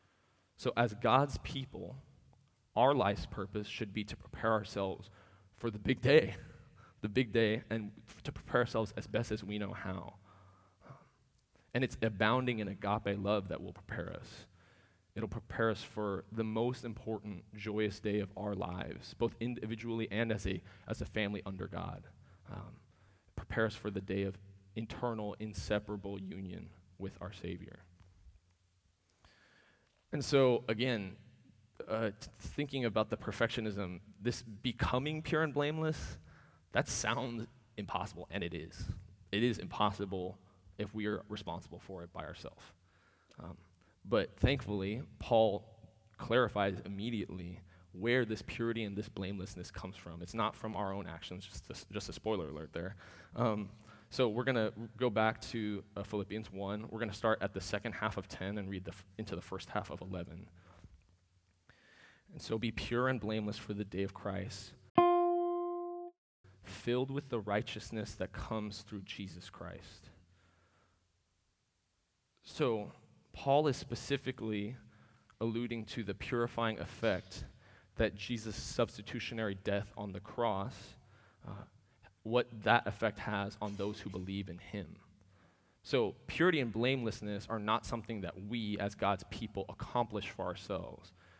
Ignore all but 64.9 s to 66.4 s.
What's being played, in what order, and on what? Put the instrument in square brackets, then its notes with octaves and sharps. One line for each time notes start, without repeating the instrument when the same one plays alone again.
[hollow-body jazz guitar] F4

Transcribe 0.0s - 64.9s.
So, as God's people, our life's purpose should be to prepare ourselves for the big day, the big day, and to prepare ourselves as best as we know how. And it's abounding in agape love that will prepare us. It'll prepare us for the most important, joyous day of our lives, both individually and as a, as a family under God. Um, prepare us for the day of internal, inseparable union with our Savior. And so, again, uh, thinking about the perfectionism, this becoming pure and blameless, that sounds impossible, and it is. It is impossible if we are responsible for it by ourselves. Um, but thankfully, Paul clarifies immediately where this purity and this blamelessness comes from. It's not from our own actions, just a, just a spoiler alert there. Um, so we're going to go back to uh, Philippians 1. We're going to start at the second half of 10 and read the f- into the first half of 11. And so be pure and blameless for the day of Christ,